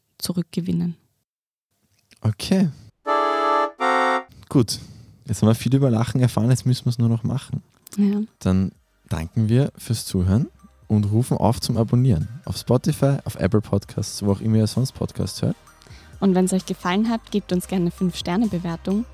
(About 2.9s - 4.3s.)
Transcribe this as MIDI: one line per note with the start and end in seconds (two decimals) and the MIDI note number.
3.07 3.64 62
3.07 3.64 64
3.07 3.64 68
3.07 3.64 69
3.07 3.64 74
3.80 4.16 60
3.80 4.16 66
3.80 4.16 69
3.80 4.16 77
3.80 4.16 82
3.80 4.16 86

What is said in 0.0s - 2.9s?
zurückgewinnen. Okay,